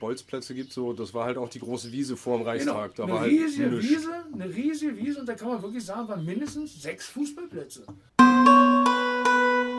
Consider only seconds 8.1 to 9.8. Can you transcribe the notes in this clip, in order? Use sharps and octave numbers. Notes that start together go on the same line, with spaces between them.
B3 C5
C#5
B4
B4